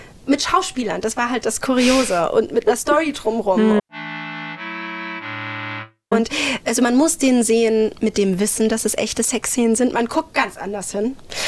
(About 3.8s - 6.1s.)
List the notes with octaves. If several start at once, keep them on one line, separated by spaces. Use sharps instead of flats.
E3 A3 D4
F#3 A3 E4
A2 G#3 D4